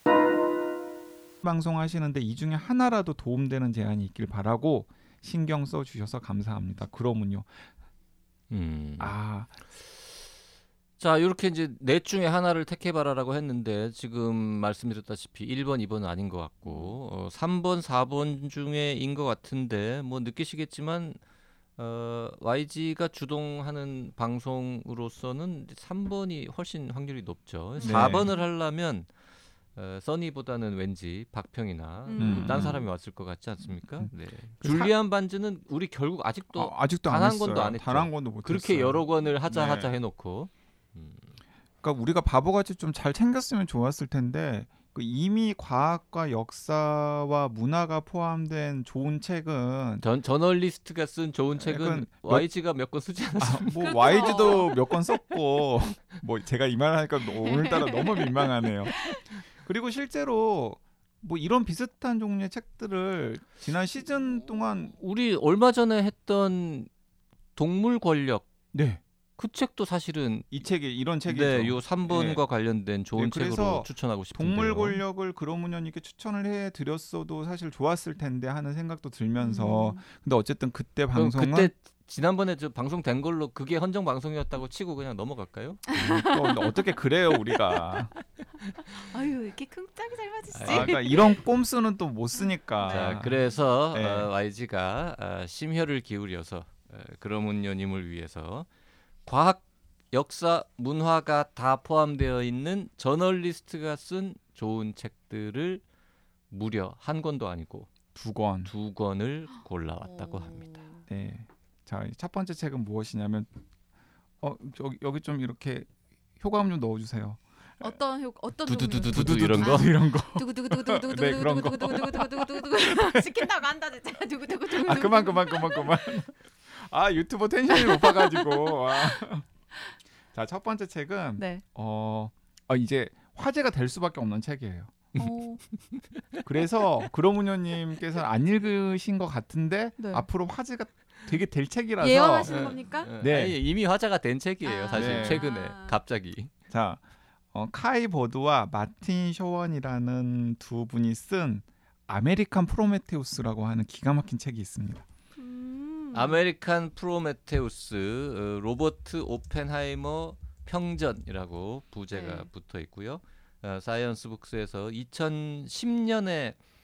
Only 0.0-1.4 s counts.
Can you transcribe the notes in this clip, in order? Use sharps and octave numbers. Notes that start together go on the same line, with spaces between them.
D#4 F4 B4 A#5